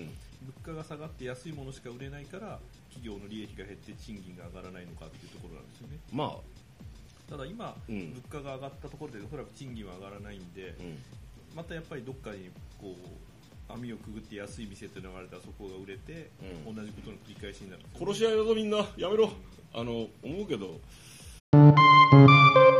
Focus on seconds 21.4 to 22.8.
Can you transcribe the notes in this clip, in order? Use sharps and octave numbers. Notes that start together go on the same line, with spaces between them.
D3
C6
C#3
D6
C5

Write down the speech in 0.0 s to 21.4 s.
物価が下がって安いものしか売れないから企業の利益が減って賃金が上がらないのかっていうところなんですよね。まただ今、うん。物価が上がったところでおそらく賃金は上がらないんで、あ、うん、またやっぱりどっかにこう網をくぐって安い店っていうのがあれたらそこが売れて、うん。同じことの繰り返しになる。んですよね殺し合いだぞみんな。やめろ。あの思うけど